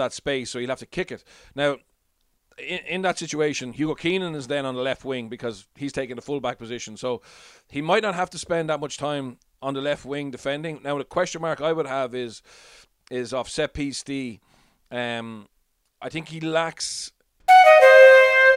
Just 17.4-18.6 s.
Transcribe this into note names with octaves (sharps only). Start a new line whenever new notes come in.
F#5
D#5
C5